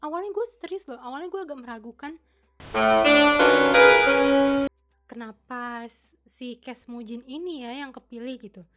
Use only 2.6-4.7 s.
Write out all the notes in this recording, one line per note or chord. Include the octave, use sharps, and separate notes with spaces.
A2
D4
D#3 C#4 D#4 F4 F#4 B4
G#4 A#4 B4
C#4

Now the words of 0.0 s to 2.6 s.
Awalnya gue serius loh awalnya gue agak meragukan